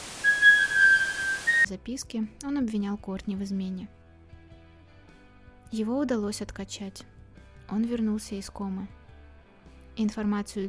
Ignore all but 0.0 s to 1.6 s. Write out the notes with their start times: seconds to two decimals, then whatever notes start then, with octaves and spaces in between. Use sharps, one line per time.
0.24 G#6
0.42 G#6
0.58 G6
0.75 G6
1.47 A#6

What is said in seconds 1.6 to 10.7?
записке он обвинял Кортни в измене. Его удалось откачать. Он вернулся из комы. Информацию